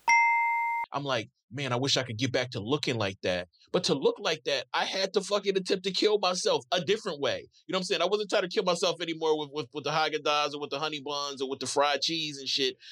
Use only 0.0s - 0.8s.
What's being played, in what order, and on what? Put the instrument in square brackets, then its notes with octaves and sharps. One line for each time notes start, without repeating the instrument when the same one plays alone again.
[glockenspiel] A#5 C7